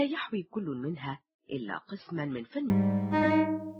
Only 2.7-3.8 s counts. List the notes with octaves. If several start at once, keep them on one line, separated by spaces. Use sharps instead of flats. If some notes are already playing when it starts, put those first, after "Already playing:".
Already playing: G#2 G3
D#4